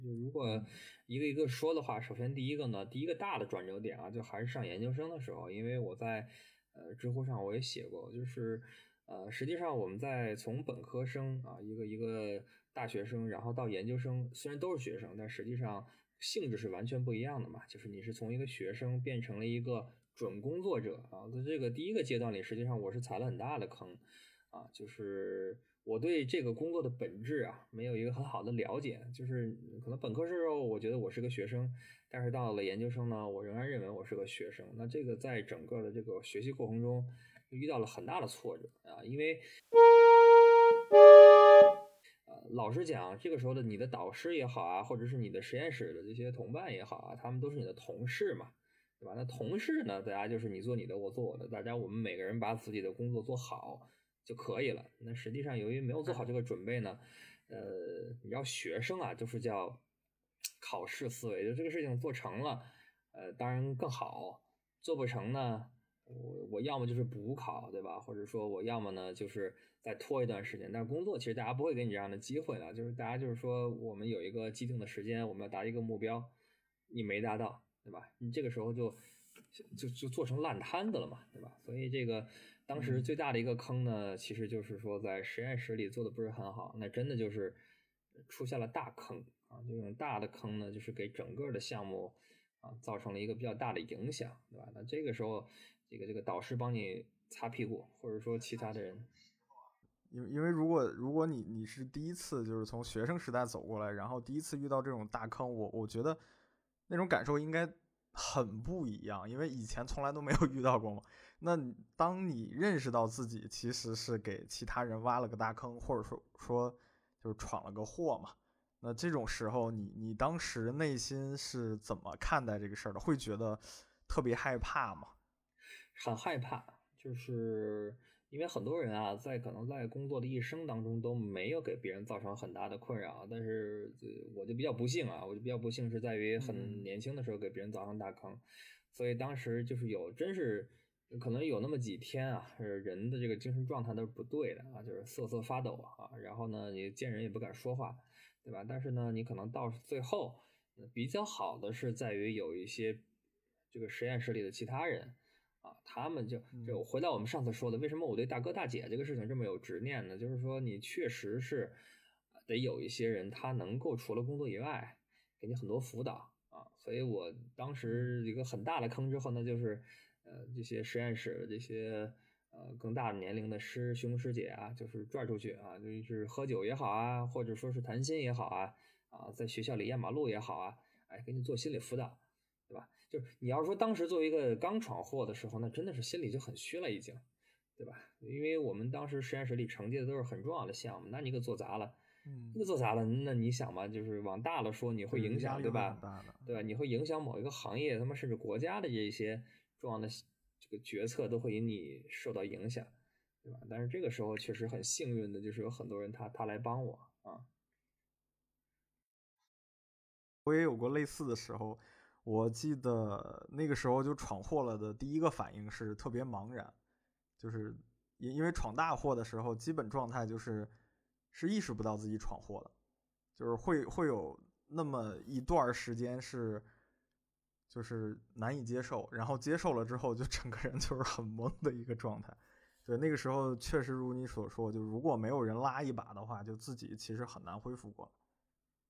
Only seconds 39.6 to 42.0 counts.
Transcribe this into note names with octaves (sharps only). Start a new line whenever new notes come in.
A#4
G#4 D5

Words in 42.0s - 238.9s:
呃，老实讲，这个时候的你的导师也好啊，或者是你的实验室的这些同伴也好啊，他们都是你的同事嘛，对吧？那同事呢，大家就是你做你的，我做我的，大家我们每个人把自己的工作做好就可以了。那实际上，由于没有做好这个准备呢，呃，你要学生啊，就是叫考试思维，就这个事情做成了，呃，当然更好；做不成呢。我我要么就是补考，对吧？或者说我要么呢，就是再拖一段时间。但是工作其实大家不会给你这样的机会的，就是大家就是说我们有一个既定的时间，我们要达一个目标，你没达到，对吧？你这个时候就就就做成烂摊子了嘛，对吧？所以这个当时最大的一个坑呢，其实就是说在实验室里做的不是很好，那真的就是出现了大坑啊！这种大的坑呢，就是给整个的项目啊造成了一个比较大的影响，对吧？那这个时候。这个这个导师帮你擦屁股，或者说其他的人，因为因为如果如果你你是第一次就是从学生时代走过来，然后第一次遇到这种大坑，我我觉得那种感受应该很不一样，因为以前从来都没有遇到过嘛。那当你认识到自己其实是给其他人挖了个大坑，或者说说就是闯了个祸嘛，那这种时候你你当时内心是怎么看待这个事儿的？会觉得特别害怕吗？很害怕，就是因为很多人啊，在可能在工作的一生当中都没有给别人造成很大的困扰，但是我就比较不幸啊，我就比较不幸是在于很年轻的时候给别人造成大坑，所以当时就是有真是可能有那么几天啊，人的这个精神状态都是不对的啊，就是瑟瑟发抖啊，然后呢，你见人也不敢说话，对吧？但是呢，你可能到最后比较好的是在于有一些这个实验室里的其他人。啊，他们就就回到我们上次说的，为什么我对大哥大姐这个事情这么有执念呢？就是说，你确实是得有一些人，他能够除了工作以外，给你很多辅导啊。所以我当时一个很大的坑之后呢，就是呃，这些实验室这些呃更大的年龄的师兄师姐啊，就是拽出去啊，就是喝酒也好啊，或者说是谈心也好啊，啊，在学校里压马路也好啊，哎，给你做心理辅导。对吧？就是你要说当时作为一个刚闯祸的时候，那真的是心里就很虚了，已经，对吧？因为我们当时实验室里承接的都是很重要的项目，那你给做砸了，嗯，你做砸了，那你想吧，就是往大了说，你会影响，对吧？对吧？你会影响某一个行业，他妈甚至国家的这些重要的这个决策都会因你受到影响，对吧？但是这个时候确实很幸运的，就是有很多人他他来帮我啊。我也有过类似的时候。我记得那个时候就闯祸了的第一个反应是特别茫然，就是因因为闯大祸的时候，基本状态就是是意识不到自己闯祸的，就是会会有那么一段时间是就是难以接受，然后接受了之后，就整个人就是 很懵的一个状态。对，那个时候确实如你所说，就如果没有人拉一把的话，就自己其实很难恢复过来。